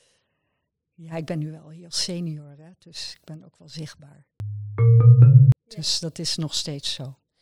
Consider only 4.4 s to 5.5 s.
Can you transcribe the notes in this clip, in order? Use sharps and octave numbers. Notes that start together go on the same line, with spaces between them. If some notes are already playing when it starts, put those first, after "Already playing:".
Already playing: G#2
A#2
B2
C#3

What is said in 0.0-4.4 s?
Ja, ik ben nu wel heel senior, hè, dus ik ben ook wel zichtbaar.